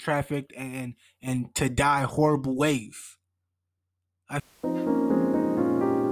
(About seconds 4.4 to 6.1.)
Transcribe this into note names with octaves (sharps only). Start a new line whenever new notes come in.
F3 C4 D#4
A#3 C#4
F3 G#3 C4
C4 D#4
A#2 C#4 F4
D#4 G4